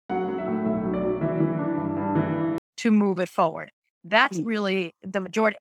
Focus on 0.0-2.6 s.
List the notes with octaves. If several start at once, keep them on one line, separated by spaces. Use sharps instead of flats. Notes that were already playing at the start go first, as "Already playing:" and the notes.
F#3 F#5
F#3
E5
A2
B1 E5
F#3
D5
F#3
E3 E5
E3
D4
G2
G2
E3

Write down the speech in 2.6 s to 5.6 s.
to move it forward. That's mm. really the majority.